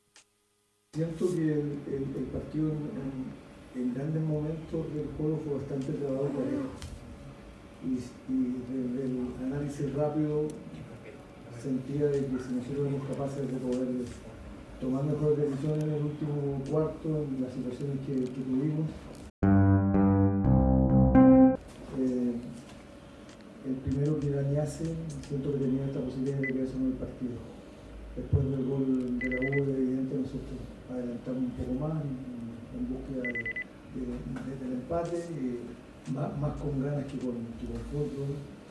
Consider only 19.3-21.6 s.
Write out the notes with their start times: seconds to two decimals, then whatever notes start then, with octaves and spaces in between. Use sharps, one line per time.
19.43 G2
19.94 G2
20.45 C2
20.90 C2
21.15 C4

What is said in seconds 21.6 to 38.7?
eh, el primero que dañase, siento que tenía esta posibilidad de que en el partido. Después del gol de la U, evidente, nosotros adelantamos un poco más en, búsqueda del empate, más, con ganas que con, que con fútbol.